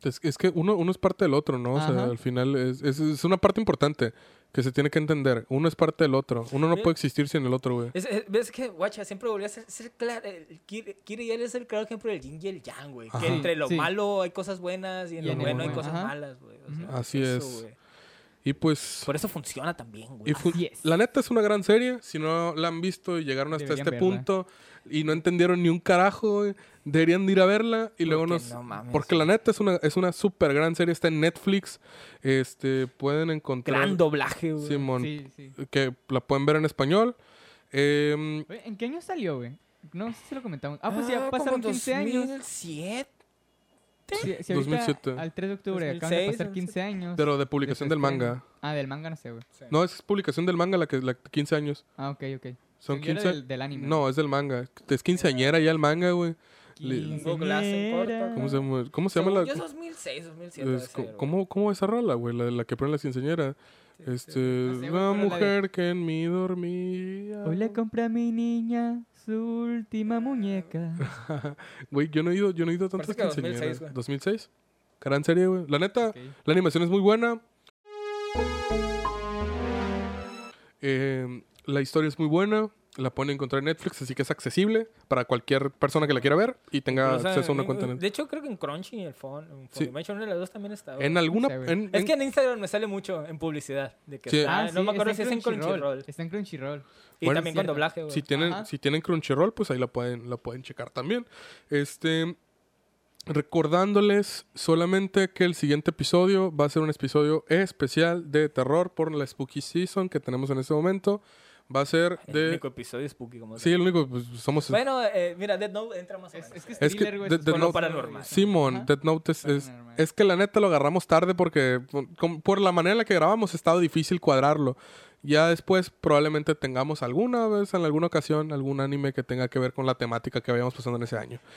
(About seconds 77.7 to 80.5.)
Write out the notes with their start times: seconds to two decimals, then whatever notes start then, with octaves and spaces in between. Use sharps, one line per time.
77.84 G#4
78.35 D2 B3 A4
78.70 G#1 A3
79.05 G#3 C6
79.41 D#2 G3 A#3 B3
80.12 E6